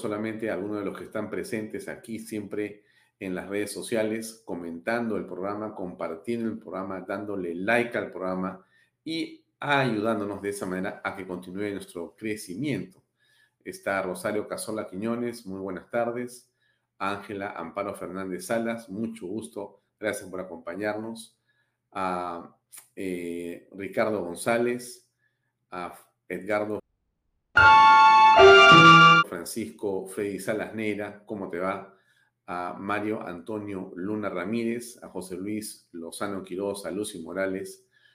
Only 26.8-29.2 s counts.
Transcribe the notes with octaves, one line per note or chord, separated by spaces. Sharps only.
A5 C#6 F6
G4 E5 F5 D6 F6
E3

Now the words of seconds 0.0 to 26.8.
solamente a algunos de los que están presentes aquí siempre en las redes sociales, comentando el programa, compartiendo el programa, dándole like al programa y ayudándonos de esa manera a que continúe nuestro crecimiento. Está Rosario Casola Quiñones, muy buenas tardes. Ángela Amparo Fernández Salas, mucho gusto, gracias por acompañarnos. A eh, Ricardo González, a Edgardo